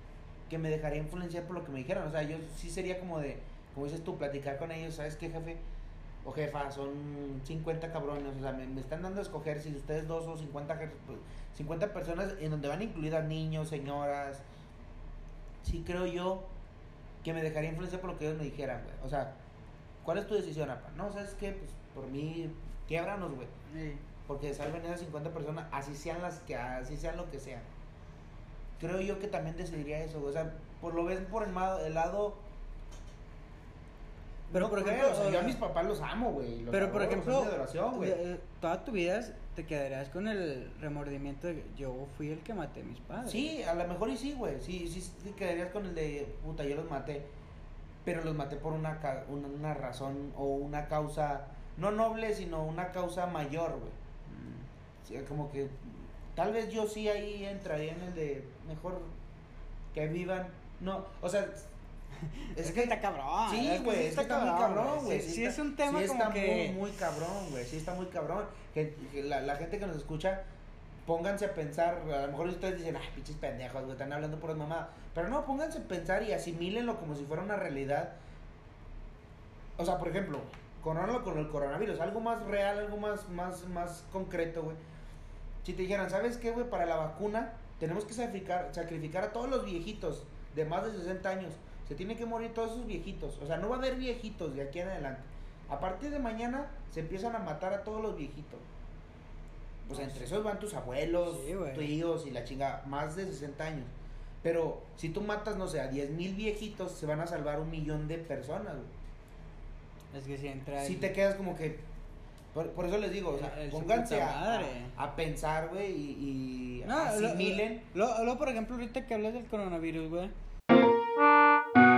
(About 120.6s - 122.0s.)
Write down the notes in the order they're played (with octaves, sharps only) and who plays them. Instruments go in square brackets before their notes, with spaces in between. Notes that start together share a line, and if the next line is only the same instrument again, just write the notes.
[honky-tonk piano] A#3 C4 F4
A#4
[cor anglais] D4
[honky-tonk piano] B2 [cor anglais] F#5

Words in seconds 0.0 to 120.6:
que me dejaría influenciar por lo que me dijeron. O sea, yo sí sería como de, como dices tú, platicar con ellos, ¿sabes qué, jefe? O jefa, son 50 cabrones, o sea, me, me están dando a escoger si ustedes dos o 50, jef- pues, 50 personas en donde van incluidas niños, señoras. Sí creo yo que me dejaría influenciar por lo que ellos me dijeran, güey. O sea, ¿cuál es tu decisión, apa? No, ¿sabes qué? Pues por mí, quiebranos, güey. Sí. Porque salven esas 50 personas, así sean las que, así sean lo que sean. Creo yo que también decidiría eso, güey. o sea, por lo ves por el, el lado... Pero, no por creo, ejemplo, o sea, yo a eh, mis papás los amo, güey. Pero, por ejemplo, güey. eh, toda tu vida te quedarías con el remordimiento de que yo fui el que maté a mis padres. Sí, a lo mejor y sí, güey. Sí, sí, sí quedarías con el de, puta, yo los maté. Pero los maté por una, ca- una, una razón o una causa, no noble, sino una causa mayor, güey. Mm. Sí, como que tal vez yo sí ahí entraría en el de mejor que vivan. No, o sea, Es, que está cabrón. Sí, güey, está muy cabrón, güey. Sí, sí está- es un tema sí como está que... muy, muy cabrón, güey. Sí está muy cabrón. Que, que la, la gente que nos escucha, pónganse a pensar. A lo mejor ustedes dicen, ay, pinches pendejos, güey, están hablando por mamá. Pero no, pónganse a pensar y asimílenlo como si fuera una realidad. O sea, por ejemplo, coronarlo con el coronavirus, algo más real, algo más, más, más concreto, güey. Si te dijeran, ¿sabes qué, güey? Para la vacuna tenemos que sacrificar, sacrificar a todos los viejitos de más de 60 años. Se tienen que morir todos esos viejitos. O sea, no va a haber viejitos de aquí en adelante. A partir de mañana se empiezan a matar a todos los viejitos. Pues entre esos van tus abuelos, Sí, tíos y la chinga, más de 60 años. Pero si tú matas, no sé, a 10 mil viejitos, se van a salvar un millón de personas, güey. Es que si entra... Si el- te quedas como que. Por, por eso les digo, o sea, El- el su pónganse a, a, a pensar, güey, y, y No, lo- asimilen. Lo, lo, por ejemplo, ahorita que hablas del coronavirus, güey.